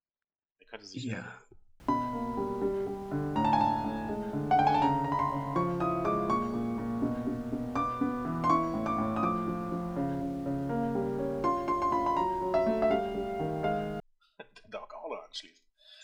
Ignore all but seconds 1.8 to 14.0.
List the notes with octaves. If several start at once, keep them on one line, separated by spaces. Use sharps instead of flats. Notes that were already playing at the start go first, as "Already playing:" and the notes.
B2 B5
A#3
G3
G3
G3
D3
A2 A#5
A5
G#5
A2 A5
A2
G#3
D3
F#5
D3 G5
G#5
A5
C#3 A#5
C#3 A#5
B5
C6
C#3
F3 C#6
E4 D#6
G#3 D6
A#2 C#6
A#2
A#2
B2
B2
B2
B3 D6
B3
E3
C6
E4 C#6
A2
D6
A2
D#6
F3 D6
F3
F3
C#3
C#3
C#3
A#3
G3
C#4
F4 C6
F4 C6
C6
F4 B5
B5
F#3 A#5
F#3
E5
A3
E5
G3 F5
G3
D#3
G#3 F5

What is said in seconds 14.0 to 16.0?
den Dark Order anschließen.